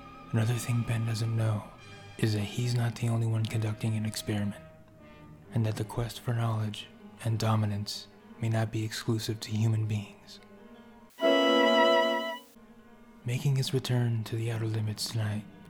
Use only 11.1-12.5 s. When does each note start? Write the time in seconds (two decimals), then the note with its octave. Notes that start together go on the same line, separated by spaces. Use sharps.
11.22 A#3 B3 C#4 F4 B4 C#5 E5 B5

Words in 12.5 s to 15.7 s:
Making his return to the outer limits tonight